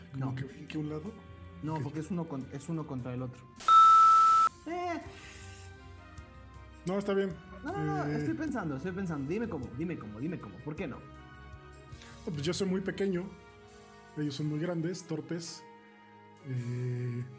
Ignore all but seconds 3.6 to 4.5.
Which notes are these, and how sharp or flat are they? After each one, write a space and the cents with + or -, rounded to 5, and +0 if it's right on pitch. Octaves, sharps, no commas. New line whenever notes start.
E6 +0